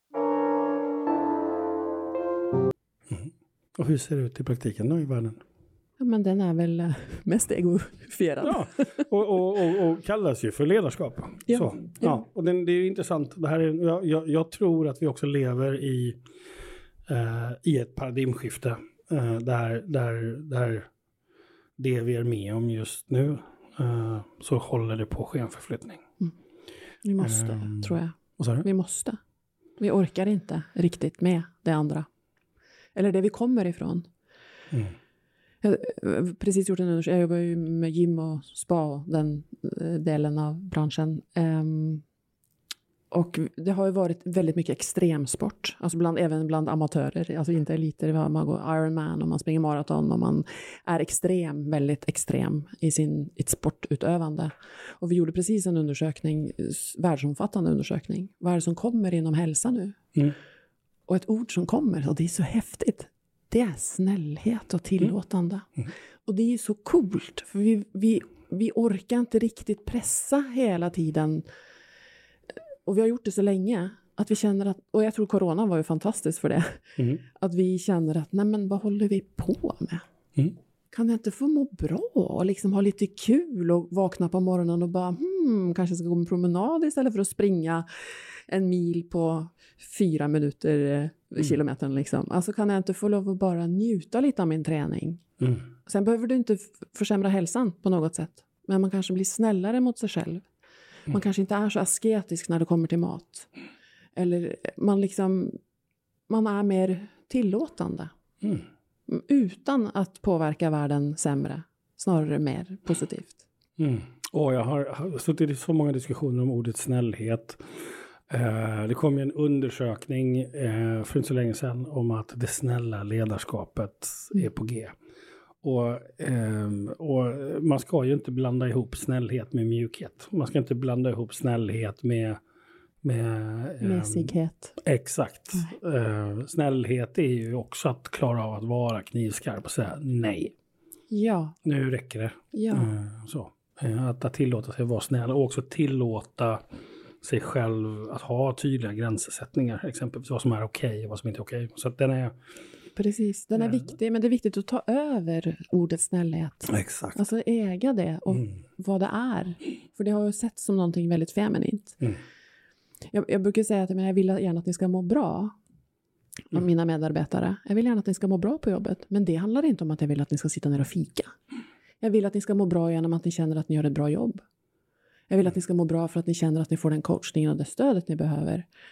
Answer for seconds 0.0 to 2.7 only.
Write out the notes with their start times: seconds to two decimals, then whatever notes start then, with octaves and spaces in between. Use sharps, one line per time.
0.13 E3 C#4 D4 A#4
1.07 F2 E4 A5
2.15 F4 C5
2.52 G2 C3 F#3 G4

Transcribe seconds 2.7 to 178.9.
Och hur ser det ut i praktiken då i världen? Ja, men den är väl eh, mest egofierad. Ja, och, och, och, och kallas ju för ledarskap. Ja, Så, ja. ja. Och den, det är ju intressant. Det här är, jag, jag, jag tror att vi också lever i, eh, i ett paradigmskifte. Eh, där, där, där det vi är med om just nu eh, så håller det på att ske en förflyttning. Vi måste, Ehm. tror jag. Vad sa du? Vi måste. Vi orkar inte riktigt med det andra. Eller det vi kommer ifrån. Mm. Jag har precis gjort en undersökning, jag jobbar ju med gym och spa och den eh, delen av branschen. Ehm, och det har ju varit väldigt mycket extremsport, alltså bland, även bland amatörer, alltså inte eliter. Man går Ironman och man springer maraton och man är extrem, väldigt extrem i sin, i ett sportutövande. Och vi gjorde precis en undersökning, världsomfattande undersökning. Vad är det som kommer inom hälsa nu? Mm. Och ett ord som kommer, och det är så häftigt, det är snällhet och tillåtande. Och det är så coolt, för vi, vi, vi orkar inte riktigt pressa hela tiden. Och vi har gjort det så länge, att vi känner att, och jag tror corona var ju fantastiskt för det, Mm. att vi känner att, nej men vad håller vi på med? Mm. Kan jag inte få må bra och liksom ha lite kul och vakna på morgonen och bara hmm, kanske ska gå en promenad istället för att springa en mil på fyra minuter eh, kilometern liksom. Alltså kan jag inte få lov att bara njuta lite av min träning? Mm. Sen behöver du inte försämra hälsan på något sätt. Men man kanske blir snällare mot sig själv. Man kanske inte är så asketisk när det kommer till mat. Eller man liksom, man är mer tillåtande. Mm. Utan att påverka världen sämre. Snarare mer positivt. Mm. Och jag har, har suttit i så många diskussioner om ordet snällhet. Eh, det kom ju en undersökning eh, för inte så länge sedan om att det snälla ledarskapet är på G. Och, eh, och man ska ju inte blanda ihop snällhet med mjukhet. Man ska inte blanda ihop snällhet med med ehm, Mässighet. Exakt. Eh, snällhet är ju också att klara av att vara knivskarp och säga nej. Ja, Nu räcker det. ja. Eh, så. Eh, Att, att tillåta sig att vara snäll och också tillåta sig själv att ha tydliga gränssättningar, exempelvis vad som är okej okay och vad som inte är okej. Okay. Så att den är... Precis, den är mm. viktig, men det är viktigt att ta över ordet snällhet. Exakt. Alltså äga det och mm. vad det är. För det har ju sett som någonting väldigt feminint. Mm. Jag, jag, brukar säga att jag, vill gärna att ni ska må bra. Mm. mina medarbetare. Jag vill gärna att ni ska må bra på jobbet. Men det handlar inte om att jag vill att ni ska sitta ner och fika. Jag vill att ni ska må bra genom att ni känner att ni gör ett bra jobb. Jag vill att ni ska må bra för att ni känner att ni får den coachningen och det stödet ni behöver.